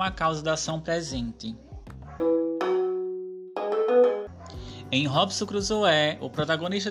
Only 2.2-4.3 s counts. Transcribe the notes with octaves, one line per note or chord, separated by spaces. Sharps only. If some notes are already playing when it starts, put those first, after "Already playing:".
Already playing: E3
F#3
G#3
A3
B3
G#3